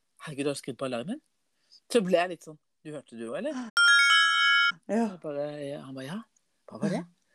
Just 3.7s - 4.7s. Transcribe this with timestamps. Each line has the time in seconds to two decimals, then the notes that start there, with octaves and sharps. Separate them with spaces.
3.77 F6
3.88 G#6
3.99 C#7
4.10 E6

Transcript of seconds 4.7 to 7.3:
ja. Bare, han bare ja. Hva var det?